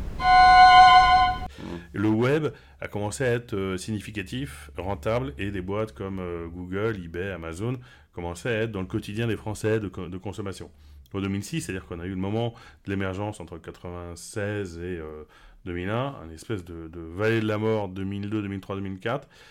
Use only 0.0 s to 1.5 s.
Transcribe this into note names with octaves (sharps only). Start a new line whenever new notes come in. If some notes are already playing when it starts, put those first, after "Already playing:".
F#5 C6